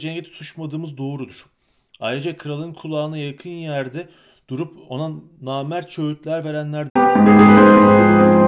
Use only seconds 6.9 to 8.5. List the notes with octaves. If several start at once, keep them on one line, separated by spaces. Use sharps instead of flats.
B3 G4
G#2
G#4
G#2 G#4
B4
G#2 C5
G#2
F3
C4